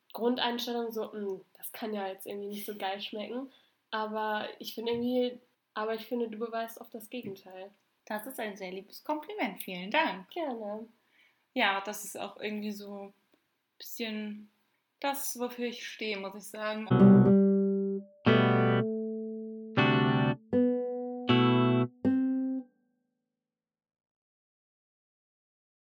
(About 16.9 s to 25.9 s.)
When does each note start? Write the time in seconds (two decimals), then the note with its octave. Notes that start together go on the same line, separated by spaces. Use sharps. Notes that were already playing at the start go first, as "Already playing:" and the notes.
Already playing: C2 B2 F#3
17.00 G3
17.25 G3
18.26 B2 G3 A3 B3
19.77 D2 C3 G3 D4 F#4
20.53 B3
21.29 B2 A3 E4
22.05 C4